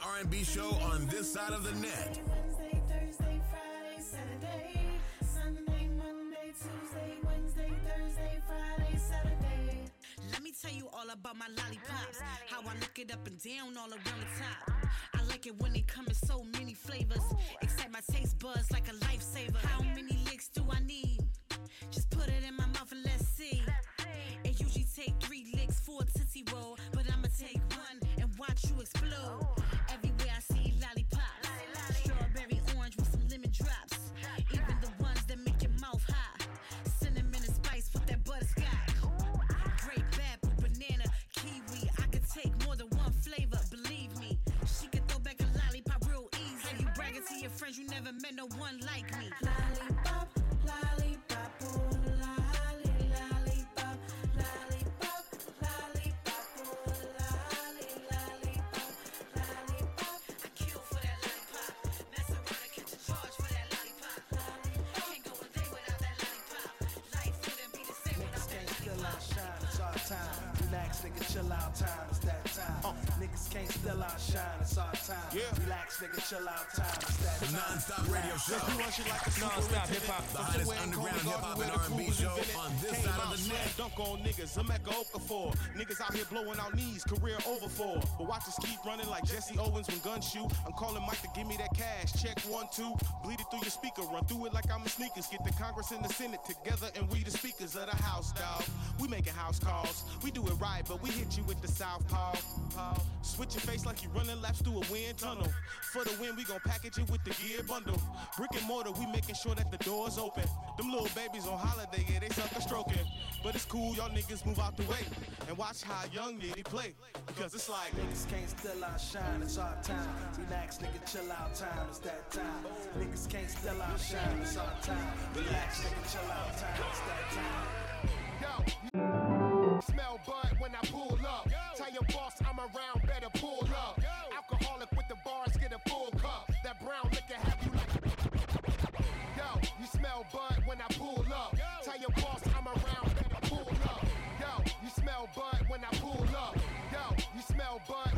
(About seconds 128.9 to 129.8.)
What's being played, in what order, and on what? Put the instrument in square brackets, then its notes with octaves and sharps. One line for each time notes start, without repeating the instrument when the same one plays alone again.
[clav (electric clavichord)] E3 G3 [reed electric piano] F#3 [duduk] D4
[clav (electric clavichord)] G#1 A2 E5
[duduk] G3 [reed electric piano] C4 B5
[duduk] G4
[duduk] F3 [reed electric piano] F#4 A4 A#4 [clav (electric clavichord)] A#5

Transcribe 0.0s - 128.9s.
R&B show on this side of the net. Saturday. Sunday, Monday, Tuesday, Wednesday, Thursday, Friday, Saturday. Let me tell you all about my lollipops. How I look it up and down all around the top. I like it when they come in so many flavors. Excite my taste buds like a lifesaver. How many licks do I need? Just put it in my mouth and let's see. It usually take three licks for a tootsie friends, outshine, it's our time. Relax, nigga, chill out time, it's that The time. non-stop radio show. Non-stop hip-hop. The hottest underground hip-hop and R&B show on this side of the net. Dunk on niggas, I'm Mecca Okafor. Niggas out here blowing out knees, career over for. But watch us keep running like Jesse Owens when guns shoot. I'm calling Mike to give me that cash. Check one, two. Bleed it through your speaker. Run through it like I'm a sneakers. Get the Congress and the Senate together and we the speakers of the house, dog. We making house calls. We do it right, but we hit you with the southpaw. Switch your face like you running laps through a wind tunnel. For the win, we gon' package it with the gear bundle. Brick and mortar, we making sure that the doors open. Them little babies on holiday, yeah, they sucker stroking. But it's cool, y'all niggas move out the way. And watch how young Nitty play. Because it's like, Niggas can't still outshine, it's our time. Relax, nigga, chill out time, it's that time. Niggas can't still outshine, it's our time. Relax, nigga, chill out time, it's that time. Yo, you